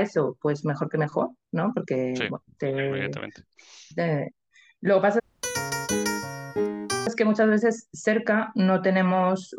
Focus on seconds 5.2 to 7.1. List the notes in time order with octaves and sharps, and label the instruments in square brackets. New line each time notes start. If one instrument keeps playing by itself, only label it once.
[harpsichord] B4
[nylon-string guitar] C#3 [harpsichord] A#4
[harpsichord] A#4
[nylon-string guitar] G#3 D#4 G#4 [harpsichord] B4
[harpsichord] A#4
[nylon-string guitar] C#3
G#3 D#4 G#4
[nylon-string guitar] B2 [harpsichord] G4